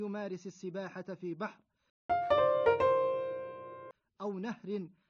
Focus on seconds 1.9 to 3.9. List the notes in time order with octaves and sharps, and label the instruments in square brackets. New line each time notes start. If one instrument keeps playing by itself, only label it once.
[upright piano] F5
D5
C5
A#4
C5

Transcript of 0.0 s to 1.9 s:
يمارس السباحة في بحر